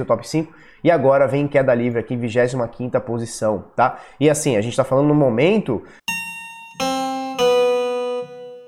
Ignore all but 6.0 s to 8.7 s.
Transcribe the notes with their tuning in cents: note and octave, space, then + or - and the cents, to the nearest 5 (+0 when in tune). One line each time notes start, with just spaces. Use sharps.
A#5 -30
C4 +20
B3 -5